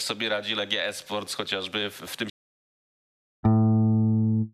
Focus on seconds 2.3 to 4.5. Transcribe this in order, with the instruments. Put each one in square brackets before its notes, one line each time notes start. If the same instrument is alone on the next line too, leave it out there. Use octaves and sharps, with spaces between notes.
[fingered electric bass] A2